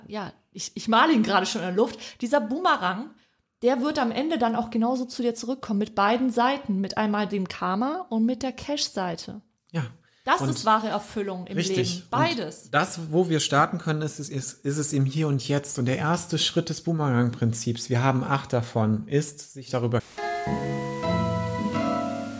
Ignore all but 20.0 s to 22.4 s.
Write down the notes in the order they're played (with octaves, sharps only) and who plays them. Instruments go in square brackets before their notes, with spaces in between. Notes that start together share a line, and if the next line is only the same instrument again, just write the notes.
[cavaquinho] F4 [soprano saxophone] G#4
[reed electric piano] C#2 [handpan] G#3 E4 G#4 [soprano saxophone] B4
[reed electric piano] F2 A2 [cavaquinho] E5 B5
[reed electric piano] G#2 [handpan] A#3 B3
[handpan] D#3 C#4 D5 [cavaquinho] C#5 E5 F5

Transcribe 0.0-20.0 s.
ja, ich, ich male ihn gerade schon in der Luft, dieser Boomerang, der wird am Ende dann auch genauso zu dir zurückkommen, mit beiden Seiten, mit einmal dem Karma und mit der Cash-Seite. Ja. Das und ist wahre Erfüllung im richtig. Leben. Beides. Und das, wo wir starten können, ist, ist, ist es im Hier und Jetzt. Und der erste Schritt des Boomerang-Prinzips, wir haben acht davon, ist, sich darüber